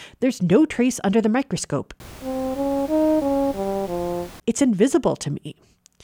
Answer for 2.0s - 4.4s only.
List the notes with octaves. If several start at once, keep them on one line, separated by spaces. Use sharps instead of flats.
C4
C#4
D#4
C#4
G3
F3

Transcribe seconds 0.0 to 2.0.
There's no trace under the microscope.